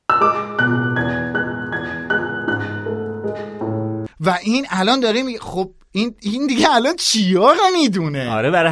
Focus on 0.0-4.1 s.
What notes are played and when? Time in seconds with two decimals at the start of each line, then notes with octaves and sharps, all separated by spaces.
0.10 E6
0.21 G#3 D6
0.59 B2 F#6
0.96 E2 G#6
1.34 G#3 F#6
1.72 E2 G#6
2.10 G#3 F#6
2.47 G#2 F#6
2.86 A3
3.24 G#3
3.61 A2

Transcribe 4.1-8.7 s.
و این الان داره میگه خب این این دیگه الان چیا رو می‌دونه آره برای